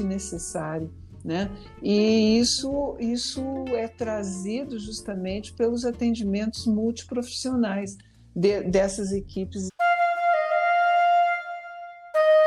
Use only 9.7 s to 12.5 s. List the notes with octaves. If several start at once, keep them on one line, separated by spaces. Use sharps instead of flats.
F5
F5
F5
D#5
F5
D#5